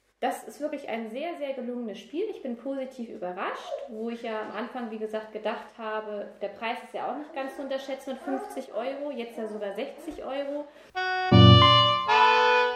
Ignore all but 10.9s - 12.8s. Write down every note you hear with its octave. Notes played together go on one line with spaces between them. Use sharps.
F#4
F#2 A#2 D5
C6
B3 A4 B4